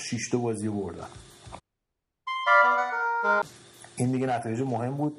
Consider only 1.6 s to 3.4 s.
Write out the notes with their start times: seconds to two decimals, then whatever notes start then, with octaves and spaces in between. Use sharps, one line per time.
2.27 C6
2.47 D5 F5 B5
2.63 B3 D5
2.77 F#5
2.92 A#4
3.23 G#3 A#4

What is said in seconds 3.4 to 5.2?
این دیگه نتیجه مهم بود.